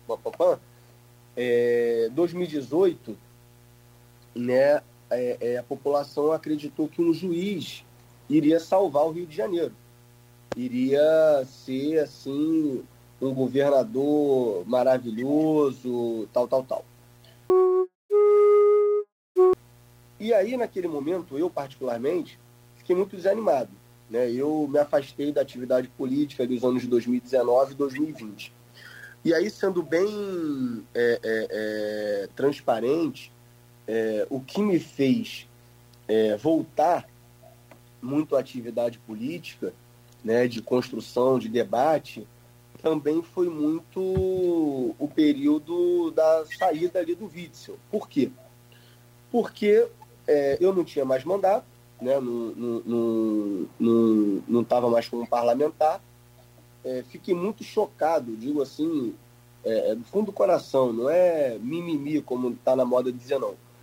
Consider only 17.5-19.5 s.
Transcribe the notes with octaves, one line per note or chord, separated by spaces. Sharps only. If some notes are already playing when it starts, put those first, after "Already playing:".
Already playing: F#4
G#4
F#4